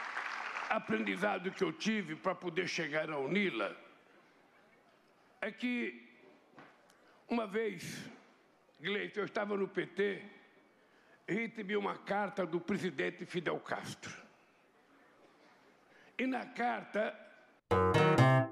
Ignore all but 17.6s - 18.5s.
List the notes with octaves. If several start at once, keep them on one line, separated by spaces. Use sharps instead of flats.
F#2
D#3 F#3
C3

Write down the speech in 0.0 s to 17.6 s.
aprendizado que eu tive para poder chegar ao Nila é que uma vez, Gleito, eu estava no PT e recebi uma carta do presidente Fidel Castro. E na carta,